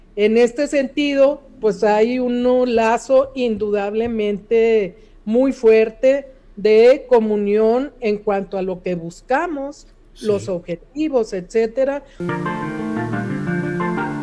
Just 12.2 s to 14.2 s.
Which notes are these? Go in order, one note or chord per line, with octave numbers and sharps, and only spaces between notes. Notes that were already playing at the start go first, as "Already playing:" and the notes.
Already playing: F3
D3 A#4 D5
A3 A4 C5
D#3
A3
A#2 F4 A4
G3 D4 F4
D3 C4
F3 D4
F3 D4
A3 A4 C5
D3 G4 A#4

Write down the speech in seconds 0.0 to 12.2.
En este sentido, pues hay un lazo indudablemente muy fuerte de comunión en cuanto a lo que buscamos, los objetivos, etcétera,